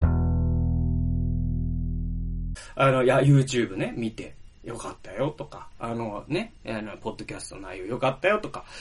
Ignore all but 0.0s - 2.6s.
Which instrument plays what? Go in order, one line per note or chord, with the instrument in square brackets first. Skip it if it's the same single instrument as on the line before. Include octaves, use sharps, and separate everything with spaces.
[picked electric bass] E1 E2 B2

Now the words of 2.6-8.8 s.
あの、いや、YouTube ね、見て、よかったよとか、あのね、あの、ポッドキャストの内容よかったよとか、